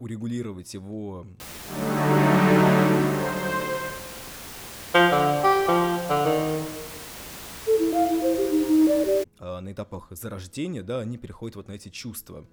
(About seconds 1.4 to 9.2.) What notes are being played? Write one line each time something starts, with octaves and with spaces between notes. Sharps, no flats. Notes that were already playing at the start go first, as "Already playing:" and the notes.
D3 F#3 G3 A3 D#4
C5
F3
D3
G4
F3
D3
D#3
A4
E4
F5
E4
C5
G4
D#4
D#4
D5
G4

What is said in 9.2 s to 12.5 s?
э, на этапах зарождения, да, они переходят вот на эти чувства.